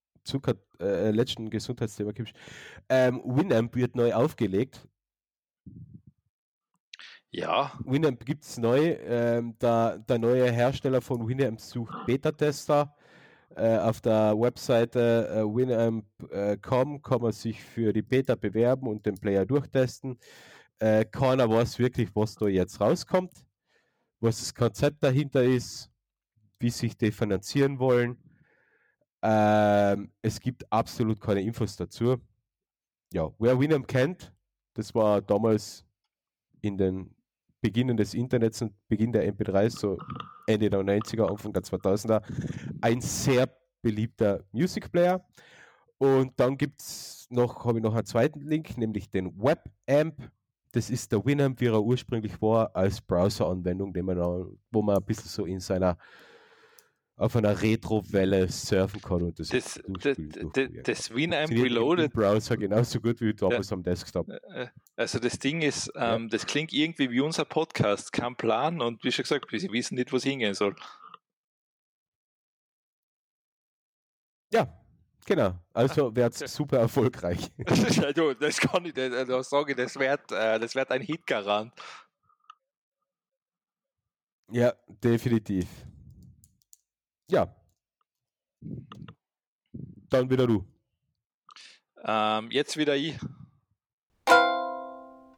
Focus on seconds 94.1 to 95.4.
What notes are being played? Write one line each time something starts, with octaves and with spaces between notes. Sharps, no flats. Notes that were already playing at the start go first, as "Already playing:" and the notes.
C4 E4 B4 F5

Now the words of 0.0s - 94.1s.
Zucker, äh, letzten Gesundheitsthema kommst. Ähm, Winamp wird neu aufgelegt. Ja, Winamp gibt's neu. Ähm, der, der neue Hersteller von Winamp sucht Beta-Tester. Äh, auf der Webseite äh, winamp.com kann man sich für die Beta bewerben und den Player durchtesten. Äh, keiner weiß wirklich, was da jetzt rauskommt, was das Konzept dahinter ist, wie sich die finanzieren wollen. Ähm, es gibt absolut keine Infos dazu. Ja, wer Winamp kennt, Das war damals in den Beginnen des Internets und Beginn der MP3s, so Ende der 90er, Anfang der 2000er, ein sehr beliebter Music Player. Und dann gibt's noch, habe ich noch einen zweiten Link, nämlich den WebAmp. Das ist der Winamp, wie er ursprünglich war, als Browser-Anwendung, man wo man ein bisschen so in seiner auf einer Retro-Welle surfen kann und das Das, das, das, das. Winamp Reloaded, Browser genauso gut wie damals am Desktop. äh, also das Ding ist, ähm, das klingt irgendwie wie unser Podcast, kein Plan und wie schon gesagt, wir wissen nicht, wo es hingehen soll. Ja, genau. Also wird's ja. super erfolgreich. Ja, du, das kann ich, das, da sage ich, das wird, äh, das wird ein Hitgarant. ja, definitiv. Ja. Dann wieder du. Ähm, jetzt wieder ich.